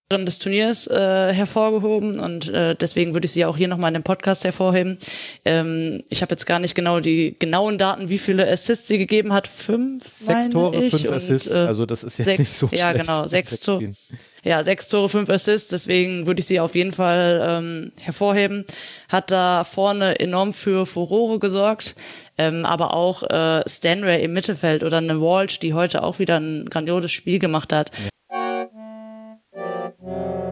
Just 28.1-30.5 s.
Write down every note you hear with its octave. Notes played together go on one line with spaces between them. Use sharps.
A#3 F#4 C#5 F#5 G5
A3
F3 F#3 A#3 G4 D5
F2 C3 F#3